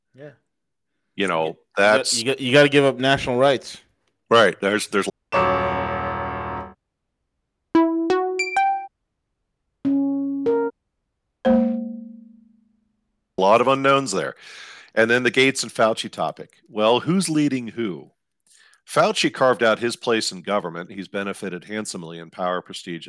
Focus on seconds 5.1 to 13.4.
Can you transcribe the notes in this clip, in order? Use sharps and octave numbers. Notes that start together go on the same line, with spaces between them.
D#1 F#2 C#5 D6 E7
E4
F#4
D7
G5
C#4
A#4
G#3 A#3 C5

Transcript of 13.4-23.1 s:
lot of unknowns there, and then the Gates and Fauci topic. Well, who's leading who? Fauci carved out his place in government. He's benefited handsomely in power, prestige,